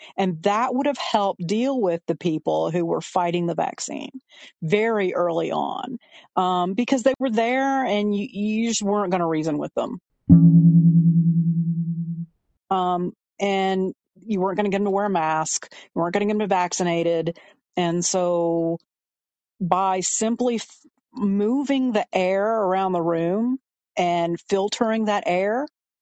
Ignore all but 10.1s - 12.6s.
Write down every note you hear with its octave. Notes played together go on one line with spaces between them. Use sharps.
E3 F3 C#4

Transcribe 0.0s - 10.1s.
And that would have helped deal with the people who were fighting the vaccine very early on um, because they were there and you, you just weren't going to reason with them.